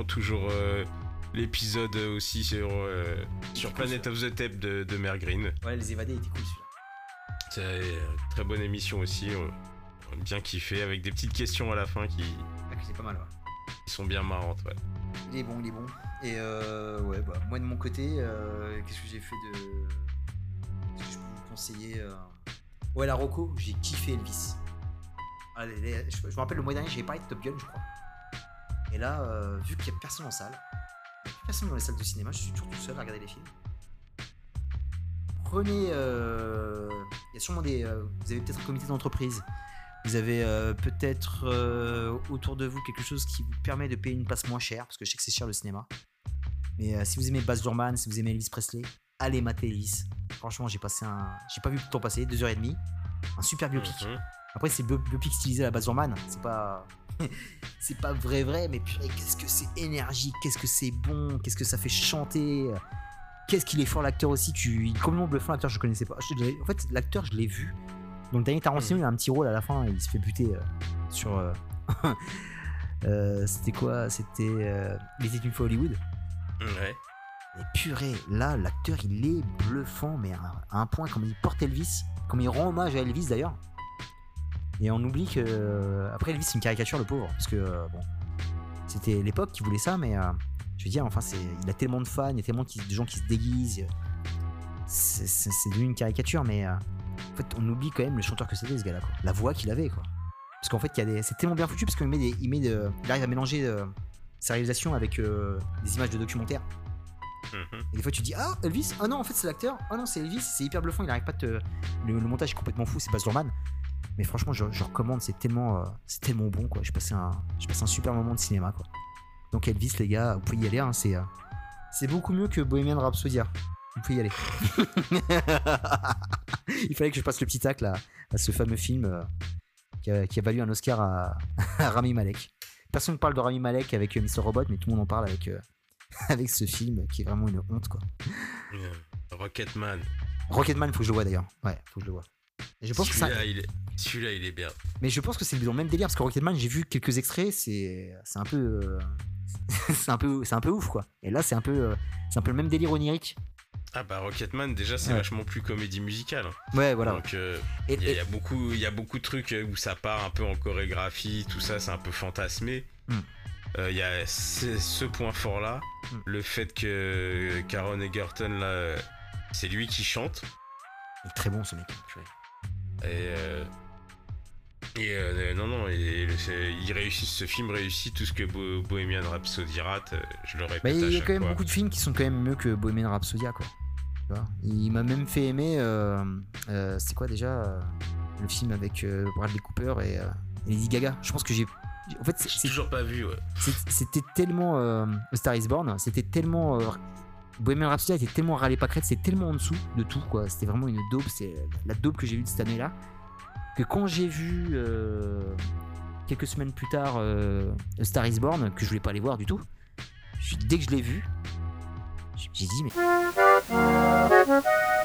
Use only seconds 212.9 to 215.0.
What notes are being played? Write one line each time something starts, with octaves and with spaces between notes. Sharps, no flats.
F4
G4 B4 D5 F5
D#2 F#3 A#3 F5
F#4 G#4 C#5 D#5
C#4
D#5 F#5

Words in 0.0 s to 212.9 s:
Toujours euh, l'épisode aussi sur, euh, sur cool, Planet of the Tape de, de Mère Green. Ouais, les évadés étaient cool celui-là. C'est une très bonne émission aussi. On, on a bien kiffé avec des petites questions à la fin qui, Ah, c'est pas mal, ouais. Qui sont bien marrantes. Ouais. Il est bon, il est bon. Et euh, ouais, bah, moi de mon côté, euh, qu'est-ce que j'ai fait de. Qu'est-ce que je peux vous conseiller euh? Ouais, la Rocco, j'ai kiffé Elvis. Je, me rappelle le mois dernier, j'avais parlé de Top Gun, je crois. Et là, euh, vu qu'il n'y a personne en salle, personne dans les salles de cinéma, je suis toujours tout seul à regarder les films. Prenez. Il y a sûrement des. vous avez peut-être un comité d'entreprise. Vous avez euh, peut-être euh, autour de vous quelque chose qui vous permet de payer une place moins chère, parce que je sais que c'est cher le cinéma. Mais euh, si vous aimez Baz Luhrmann, si vous aimez Elvis Presley, allez mater Elvis. Franchement, j'ai passé un, j'ai pas vu le temps passer, deux heures et demie, un super biopic. Mhm. Après, c'est bio- biopic stylisé à la Baz Luhrmann, c'est pas, c'est pas vrai vrai, mais purée, qu'est-ce que c'est énergique, qu'est-ce que c'est bon, qu'est-ce que ça fait chanter. Qu'est-ce qu'il est fort l'acteur aussi, tu, il est complètement bluffant l'acteur, je connaissais pas. Je en fait, l'acteur, je l'ai vu. Le dernier Tarantino, il a un petit rôle à la fin, il se fait buter euh, sur. euh, euh, c'était quoi C'était. Il était une fois Hollywood. Ouais. Et purée, là, l'acteur, il est bluffant, mais à, un point, comme il porte Elvis, comme il rend hommage à Elvis d'ailleurs. Et on oublie que. Après, Elvis, c'est une caricature, le pauvre, parce que, bon. C'était l'époque qui voulait ça, mais. Je veux dire, enfin, c'est, il a tellement de fans, il y a tellement de gens qui se déguisent. C'est, c'est- c'est devenu une caricature, mais euh, en fait, on oublie quand même le chanteur que c'était ce gars-là, quoi. La voix qu'il avait, quoi. Parce qu'en fait, il y a des, c'est tellement bien foutu parce qu'il met des, il met de- il arrive à mélanger euh, sa réalisation avec euh, des images de documentaire. Mhm. Et des fois, tu te dis ah Elvis, ah non, en fait c'est l'acteur, ah non c'est Elvis, c'est hyper bluffant, il arrive pas de te... le, le montage est complètement fou, c'est pas Zorman. Mais franchement, je, je recommande, c'est tellement, euh, c'est tellement bon quoi. J'ai passé un, j'ai passé un super moment de cinéma quoi. Donc Elvis, les gars, vous pouvez y aller, hein, c'est, euh, c'est beaucoup mieux que Bohemian Rhapsody. Vous pouvez y aller. il fallait que je passe le petit tacle à, à ce fameux film euh, qui, a, qui a valu un Oscar à, à Rami Malek. Personne ne parle de Rami Malek avec euh, Mr. Robot, mais tout le monde en parle avec, euh, avec ce film qui est vraiment une honte quoi. Rocketman. Rocketman, faut que je le vois d'ailleurs. Ouais, faut que je le vois. Et je pense que ça. Celui-là, il est... Celui-là, il est bien. Mais je pense que c'est le même délire parce que Rocketman, j'ai vu quelques extraits, c'est c'est un peu euh, c'est un peu c'est un peu ouf quoi. Et là, c'est un peu c'est un peu le même délire onirique. Ah bah Rocketman, déjà, c'est Ouais. vachement plus comédie musicale. Ouais, voilà. Donc, euh, il y, a- et- il y a beaucoup, il y a beaucoup de trucs euh, où ça part un peu en chorégraphie, tout ça, c'est un peu fantasmé. Hmm. Euh, Il y a ce, point fort là, Hmm. le fait que Caron Egerton là, c'est lui qui chante. il est très bon ce mec. Et, euh, et euh, non, non, et, c'est- il réussit, ce film réussit tout ce que Bo- Bohemian Rhapsody rate, euh, je le répète. Mais il y a quand même fois. beaucoup de films qui sont quand même mieux que Bohemian Rhapsody quoi. Tu vois il m'a même fait aimer euh, euh, c'est quoi déjà euh, le film avec euh, Bradley Cooper et, euh, Lady Gaga. Je pense que j'ai en fait c'est- c'est toujours pas vu, ouais. C'est- C'était tellement. Euh, Star is Born, c'était tellement. Euh, Bohemian Rhapsody était tellement râlé pas crête, c'était tellement en dessous de tout, quoi. C'était vraiment une dope, c'est la dope que j'ai eue de cette année-là. Que quand j'ai vu euh, quelques semaines plus tard euh, Star is Born, que je voulais pas aller voir du tout, je- dès que je l'ai vu, j'ai dit, mais.